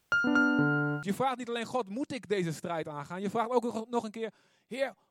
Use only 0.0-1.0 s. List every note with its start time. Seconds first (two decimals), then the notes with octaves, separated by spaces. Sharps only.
0.12 F6
0.24 B3 D4
0.35 F6
0.59 D3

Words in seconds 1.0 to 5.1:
Je vraagt niet alleen God, moet ik deze strijd aangaan? Je vraagt ook nog een keer, Heer,